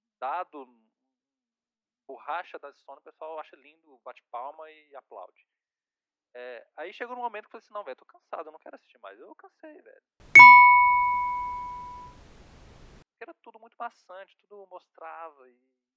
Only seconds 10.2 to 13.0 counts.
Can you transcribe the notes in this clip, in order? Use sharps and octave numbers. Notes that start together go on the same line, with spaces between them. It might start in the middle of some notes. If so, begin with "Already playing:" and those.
B5 C#7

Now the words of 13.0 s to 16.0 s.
Era tudo muito maçante, tudo mostrava e